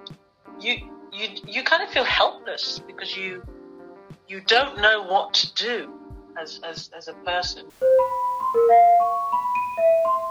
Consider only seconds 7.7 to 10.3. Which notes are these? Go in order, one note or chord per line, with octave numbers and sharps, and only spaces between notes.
C5
B5
C6
A#4
F5
C#6
B5
D#7
E5
C6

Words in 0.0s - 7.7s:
you you you kind of feel helpless because you you don't know what to do as as as a person.